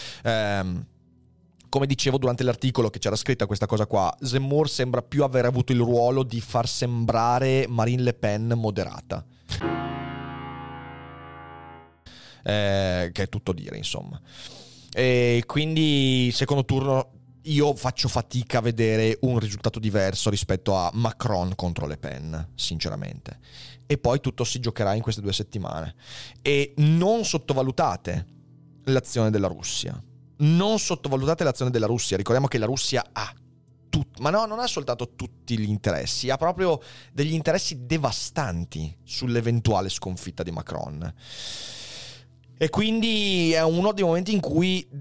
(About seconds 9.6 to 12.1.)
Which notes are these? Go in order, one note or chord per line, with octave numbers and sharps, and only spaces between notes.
E2 C#3 F4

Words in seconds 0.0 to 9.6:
Ehm, come dicevo durante l'articolo che c'era scritta questa cosa qua, Zemmour sembra più aver avuto il ruolo di far sembrare Marine Le Pen moderata,